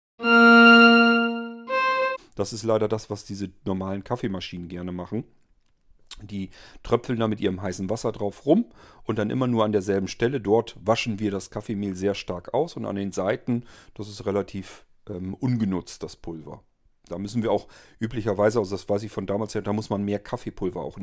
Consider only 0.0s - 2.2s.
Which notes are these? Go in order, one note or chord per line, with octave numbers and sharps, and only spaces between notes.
A#3 F6
C5